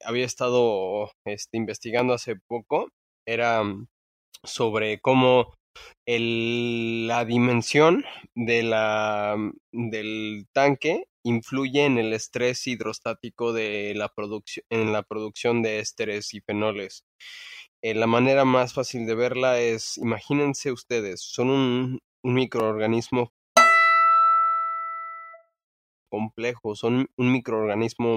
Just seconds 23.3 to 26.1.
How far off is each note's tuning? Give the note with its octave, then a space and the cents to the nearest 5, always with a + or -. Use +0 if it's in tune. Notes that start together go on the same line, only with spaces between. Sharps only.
E5 +10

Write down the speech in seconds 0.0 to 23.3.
había estado este, investigando hace poco era sobre cómo la dimensión la, del tanque influye en el estrés hidrostático de la en la producción de ésteres y fenoles. Eh, la manera más fácil de verla es, imagínense ustedes, son un, microorganismo